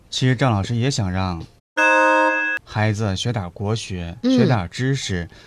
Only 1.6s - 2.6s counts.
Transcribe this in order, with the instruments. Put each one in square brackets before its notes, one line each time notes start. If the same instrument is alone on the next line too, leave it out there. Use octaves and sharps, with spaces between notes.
[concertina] D#4 C5 [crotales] F#6 G#6 E7